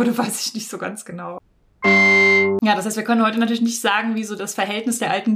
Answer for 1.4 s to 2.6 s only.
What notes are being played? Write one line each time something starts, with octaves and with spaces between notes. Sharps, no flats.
G2 C6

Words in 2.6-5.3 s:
Ja, das heißt, wir können heute natürlich nicht sagen, wie so das Verhältnis der alten